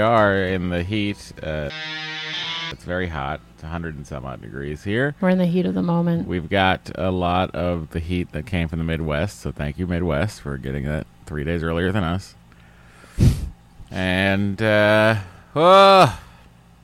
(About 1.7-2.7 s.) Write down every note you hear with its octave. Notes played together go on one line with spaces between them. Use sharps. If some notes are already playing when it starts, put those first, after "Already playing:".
Already playing: D#3
F3
E3